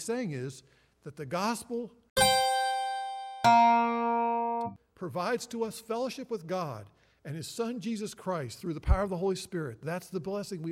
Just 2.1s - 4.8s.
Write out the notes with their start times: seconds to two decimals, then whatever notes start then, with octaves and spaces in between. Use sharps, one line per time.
2.17 C5 G5
3.44 A#3